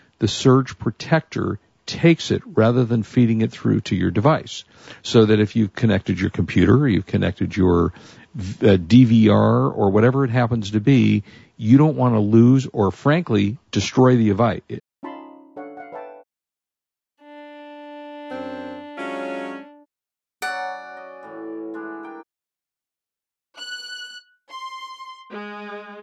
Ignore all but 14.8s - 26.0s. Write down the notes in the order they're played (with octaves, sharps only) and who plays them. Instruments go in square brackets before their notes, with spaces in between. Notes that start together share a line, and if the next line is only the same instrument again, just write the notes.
[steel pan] C#4 D#4 F4 A5 B5 C6
D4 A4 C#5 F5 F#5
F5 F#5
B4 C#5 E5 F#5 G5 A5
[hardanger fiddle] D4
[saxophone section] F#2 C4
[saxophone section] F#3 G#3 F4 [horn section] C#4
[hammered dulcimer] F#3 C#4 F#4 [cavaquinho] D5 F#5
[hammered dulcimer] D#5
A2 E3
G#3 D4 E4
A#4 G5
[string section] F#6
C6
G#3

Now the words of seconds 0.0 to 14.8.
the surge protector takes it rather than feeding it through to your device. So that if you've connected your computer or you've connected your uh, DVR or whatever it happens to be, you don't want to lose or frankly destroy the, uh,